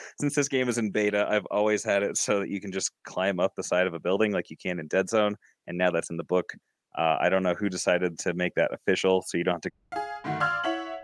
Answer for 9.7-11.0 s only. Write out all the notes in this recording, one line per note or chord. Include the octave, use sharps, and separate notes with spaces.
G#4 F5
G2 D3 D#3 A3 F#4
D5 F5 C6 E6 F6 G#6
E4 C#5 E5 F#5 F#7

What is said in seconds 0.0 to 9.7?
since this game is in beta. I've always had it so that you can just climb up the side of a building like you can in dead zone and now that's in the book. Uh, i don't know who decided to make that official so you don't have to